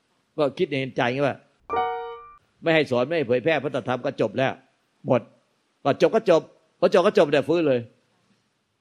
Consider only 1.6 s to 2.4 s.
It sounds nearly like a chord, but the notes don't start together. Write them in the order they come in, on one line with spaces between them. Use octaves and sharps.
D6 A#4 F#5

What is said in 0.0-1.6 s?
ก็คิดในใจว่า